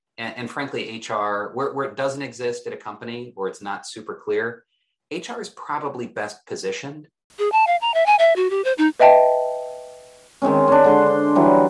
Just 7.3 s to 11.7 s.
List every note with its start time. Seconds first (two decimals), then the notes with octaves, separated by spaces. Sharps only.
7.39 G#4
7.52 A5
7.67 F5
7.81 A#5
7.94 E5
8.06 G#5
8.19 E5
8.36 F#4
8.50 G4
8.64 C5
8.78 D#4
9.00 B4 D#5 E5 G5 A5
10.42 D#3 G#3 C4 C#4
10.68 C#4 D4
10.84 D3 G#3 C6
11.06 C5
11.35 E3 F#3 G3